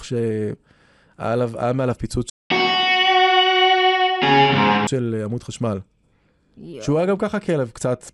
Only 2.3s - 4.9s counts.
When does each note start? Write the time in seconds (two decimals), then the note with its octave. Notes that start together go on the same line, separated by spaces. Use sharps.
2.52 F#4
4.23 C#4 G#4
4.51 D#2 G#2